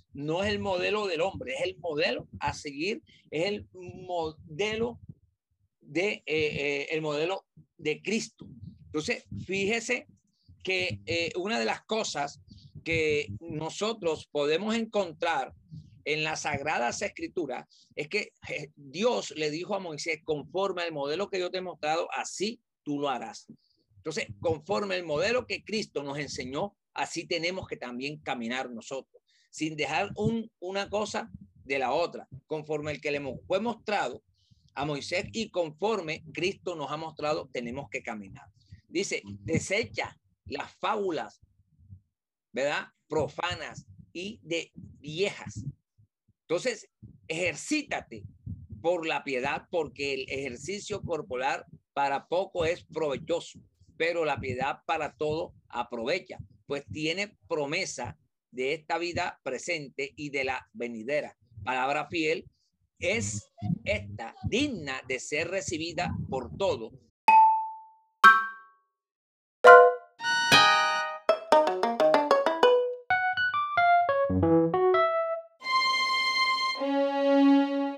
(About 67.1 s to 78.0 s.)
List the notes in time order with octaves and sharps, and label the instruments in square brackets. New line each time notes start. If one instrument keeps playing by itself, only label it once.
[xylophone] A5
C#6 E6 G6
B4 D#5 F5 C6 F6 F#6
[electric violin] A#5 F#6
[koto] D#5 G5 G#5
[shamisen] E5
D#4
F#3
A#3
D#3
D4
C#5
E4
B4
[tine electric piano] F#5
F#6
D6
F5
C#5
F#2
E3
F#4
E5
[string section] C6
C#4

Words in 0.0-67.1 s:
No es el modelo del hombre, es el modelo a seguir, es el modelo de eh, eh, el modelo de Cristo. Entonces, fíjese que eh, una de las cosas que nosotros podemos encontrar en las sagradas escrituras es que Dios le dijo a Moisés, conforme al modelo que yo te he mostrado, así tú lo harás. Entonces, conforme al modelo que Cristo nos enseñó, así tenemos que también caminar nosotros, sin dejar un, una cosa de la otra, conforme el que le fue mostrado, a Moisés y conforme Cristo nos ha mostrado, tenemos que caminar. Dice, desecha las fábulas, ¿verdad? Profanas y de viejas. Entonces, ejercítate por la piedad, porque el ejercicio corporal para poco es provechoso, pero la piedad para todo aprovecha, pues tiene promesa de esta vida presente y de la venidera. Palabra fiel es esta digna de ser recibida por todo,